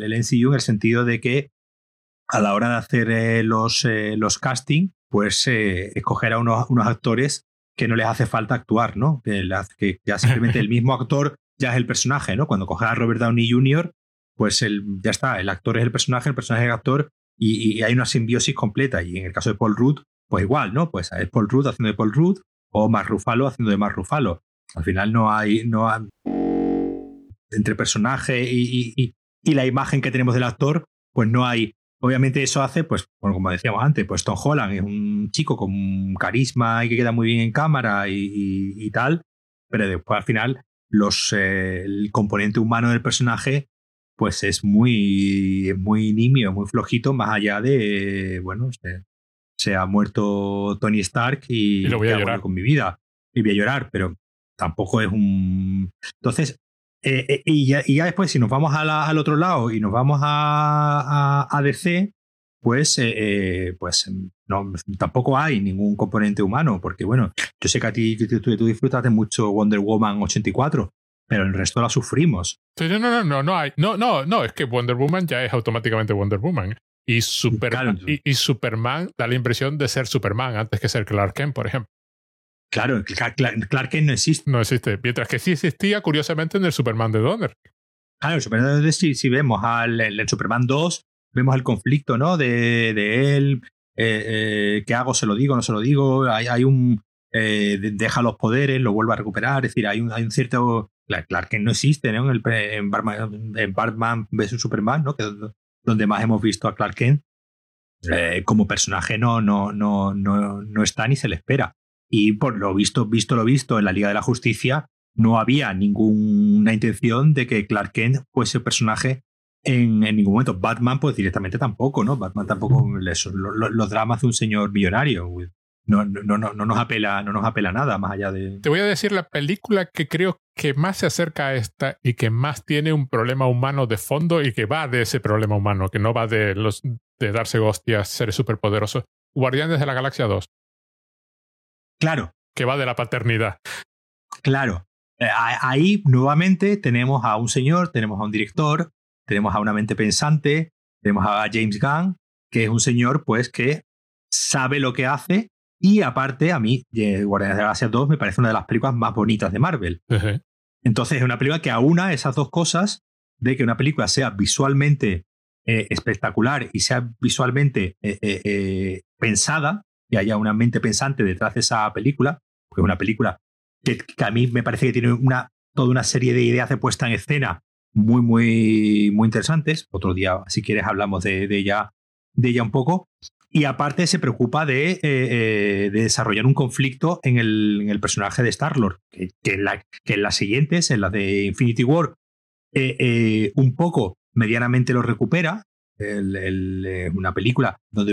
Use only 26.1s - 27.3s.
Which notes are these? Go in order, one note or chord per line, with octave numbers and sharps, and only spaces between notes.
F#1